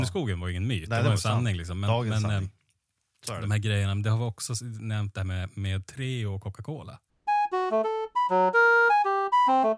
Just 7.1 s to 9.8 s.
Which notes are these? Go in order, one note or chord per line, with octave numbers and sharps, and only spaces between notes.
G#5
F#4
A3
A4
B5
F#3
A#4
G#5
G4
B5
C4
A3